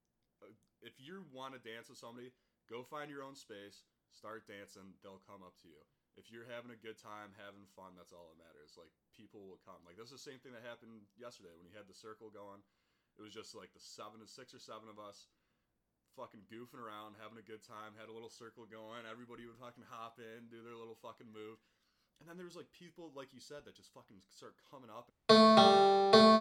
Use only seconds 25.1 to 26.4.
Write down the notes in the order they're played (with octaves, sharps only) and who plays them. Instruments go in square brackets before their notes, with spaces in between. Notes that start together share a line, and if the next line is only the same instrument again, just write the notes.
[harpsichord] A3
G3
A3